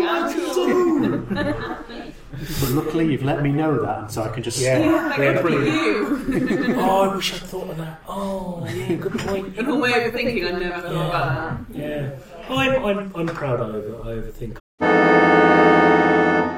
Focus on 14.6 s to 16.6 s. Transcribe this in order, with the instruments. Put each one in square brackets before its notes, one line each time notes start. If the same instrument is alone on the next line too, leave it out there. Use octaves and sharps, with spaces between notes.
[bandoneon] F2 G#2 E3 B3 D#4 A4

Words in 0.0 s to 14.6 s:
all I can do. But luckily, you've let me know that, so I can just. Yeah, Thank yeah, brilliant. you. Oh, I wish I'd thought of that. Oh, yeah, good point. In all my overthinking, I never thought about that. Yeah, I'm, I'm, I'm proud I, over, I overthink.